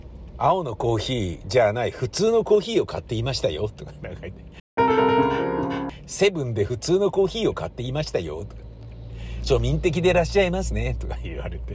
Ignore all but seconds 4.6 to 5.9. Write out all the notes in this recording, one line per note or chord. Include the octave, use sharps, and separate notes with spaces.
C2 A#4
A4
C2 A#4
A#4
C#2
F3
C#3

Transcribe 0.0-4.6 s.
青のコーヒーじゃない、普通のコーヒーを買っていましたよ、とかなんか言って、